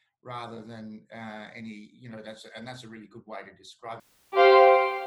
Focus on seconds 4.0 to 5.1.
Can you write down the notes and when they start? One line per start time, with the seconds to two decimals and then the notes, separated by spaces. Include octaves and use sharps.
4.34 G4 C5 F5